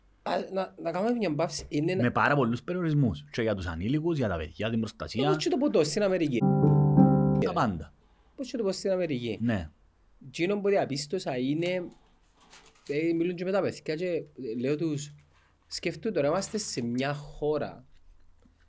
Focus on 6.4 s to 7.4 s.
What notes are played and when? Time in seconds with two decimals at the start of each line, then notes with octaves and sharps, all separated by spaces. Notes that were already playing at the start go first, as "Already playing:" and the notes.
Already playing: D3 G3 C4
6.63 D3
6.97 G3 C4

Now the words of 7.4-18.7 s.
τα ρε. πάντα. Πώς και το πω στην Αμερική. Ναι. Εκείνο που διαπίστωσα είναι, ε, μιλούν και με τα παιδιά και ε, λέω τους, σκεφτούν τώρα είμαστε σε μια χώρα